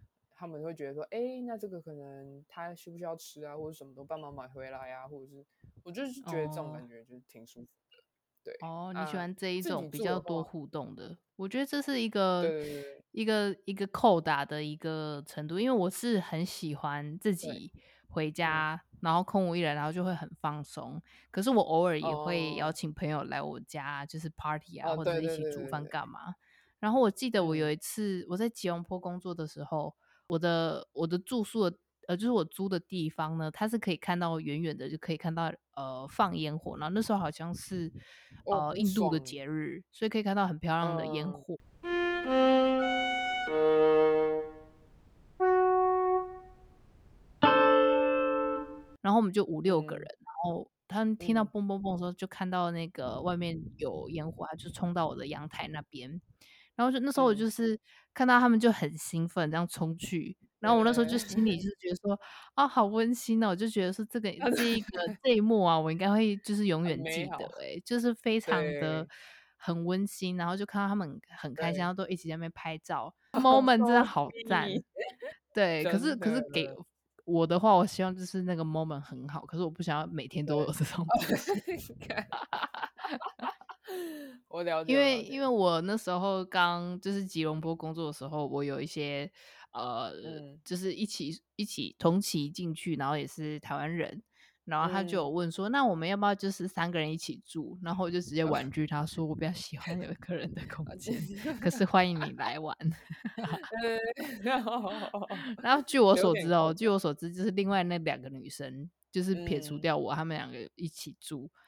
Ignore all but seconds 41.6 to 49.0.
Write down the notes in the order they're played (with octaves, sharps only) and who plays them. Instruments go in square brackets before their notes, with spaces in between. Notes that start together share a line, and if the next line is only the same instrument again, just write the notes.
[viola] F4
C4
F#5
D#3
[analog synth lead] F#4
[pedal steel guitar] D4 A4 C5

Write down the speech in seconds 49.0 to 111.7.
然后我们就五六个人，然后他们听到嘣嘣嘣的时候，就看到那个外面有烟火，他就冲到我的阳台那边。然后就那时候我就是看到他们就很兴奋，这样冲去。然后我那时候就心里就是觉得说啊，好温馨哦！我就觉得说这个 这一个这一幕啊，我应该会就是永远记得哎，就是非常的很温馨。然后就看到他们很开心，然后都一起在那边拍照， moment 真的好赞。对，可是可是给 我的话，我希望就是那个 moment 很好，可是我不想要每天都有这种。我了解，因为因为。我那时候刚就是吉隆坡工作的时候，我有一些呃，嗯、就是一起一起同期进去，然后也是台湾人，然后他就有问说，嗯、那我们要不要就是三个人一起住？然后我就直接婉拒他说，我比较喜欢有一个人的空 间，可是欢迎你来玩。然后据我所知哦，据我所知，就是另外那两个女生，就是撇除掉我，他们两个一起住。